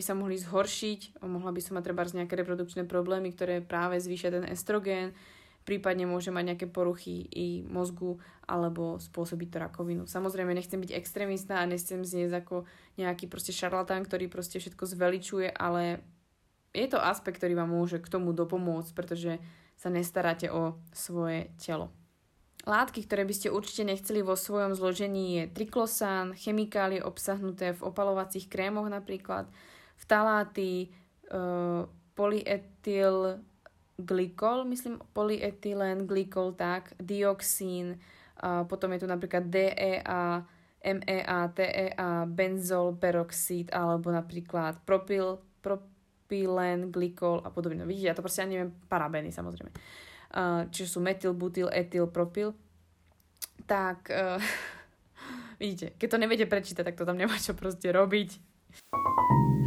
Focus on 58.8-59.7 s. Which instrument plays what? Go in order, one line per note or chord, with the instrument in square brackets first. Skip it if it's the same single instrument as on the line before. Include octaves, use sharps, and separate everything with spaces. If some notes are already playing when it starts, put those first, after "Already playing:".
[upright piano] C#6
C6
B5
C#2 C3 D#3 G3 A#5